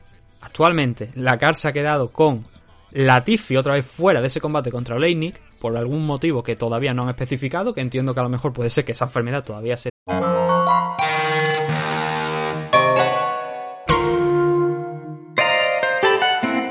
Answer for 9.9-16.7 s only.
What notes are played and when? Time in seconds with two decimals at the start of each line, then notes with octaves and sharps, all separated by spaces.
10.09 F#2 F#3 F5 G#5
10.20 F3 A#4 D6 E6
10.36 A#5
10.49 A#5 C#6 F#6
10.67 F5 B5 C6
10.99 A#4 G5
11.69 D#2
12.73 C3 D#5 C#6 D7
12.96 B4 C#5 F#5 A5
13.89 D3 D#3 F4 A#4 C6 C#6
15.38 C5 D5 D#5 F5 A#5
15.83 C5
16.03 G4 A4 A5 B5
16.22 F#5
16.43 A#3 C4 E4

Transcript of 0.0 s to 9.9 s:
actualmente, la CAR se ha quedado con Latifi otra vez fuera de ese combate contra Oleinik, por algún motivo que todavía no han especificado, que entiendo que a lo mejor puede ser que esa enfermedad todavía se